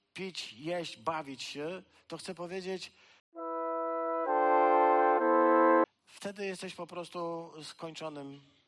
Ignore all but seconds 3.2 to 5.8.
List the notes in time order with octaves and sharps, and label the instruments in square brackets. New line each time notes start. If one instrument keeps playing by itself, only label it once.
[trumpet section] E4 B4 E5
D4 F4 A4 C5 G5
B3 E4 A4 C5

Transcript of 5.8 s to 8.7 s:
wtedy jesteś po prostu skończonym